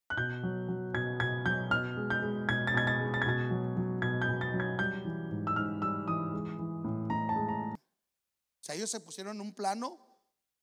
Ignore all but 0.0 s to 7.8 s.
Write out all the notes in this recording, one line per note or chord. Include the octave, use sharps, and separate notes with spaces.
F#6
B2 G6
F#3
F#3
B2 G#6
B2 G#6
F#3 G6
B2 F6
G#3
G6
G#3
B2 G#6
A6
B2 G#6
A6
G#3
A6
G#6
B2 A6
F#3
F#3
B2 G#6
G6
B2
A6
F#3
G#6
G3 G6
E3
G#2
E6
G#2 F6
G3 E6
E3 D#6
G#3
E3
A2
A2 A#5
A5
G#3
A#5